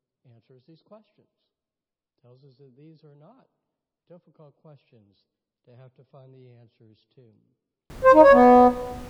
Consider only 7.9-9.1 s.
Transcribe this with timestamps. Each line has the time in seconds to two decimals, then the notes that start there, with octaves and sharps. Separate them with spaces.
8.05 C5
8.14 D#4
8.23 C#5
8.32 B3